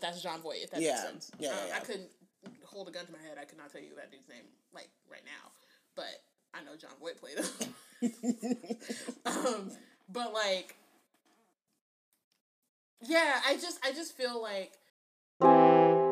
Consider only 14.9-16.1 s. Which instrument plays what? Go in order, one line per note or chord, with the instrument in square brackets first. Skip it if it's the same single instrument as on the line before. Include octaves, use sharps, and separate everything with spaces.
[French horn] E3 [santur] C4 G4 G#5